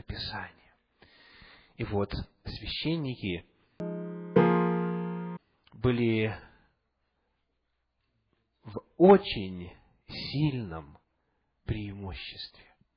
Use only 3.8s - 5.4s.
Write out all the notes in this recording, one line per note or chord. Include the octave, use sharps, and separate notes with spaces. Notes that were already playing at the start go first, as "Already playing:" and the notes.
Already playing: F3 G#3 D#4
F3 A#3 F4 G#4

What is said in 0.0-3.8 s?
писания. И вот священники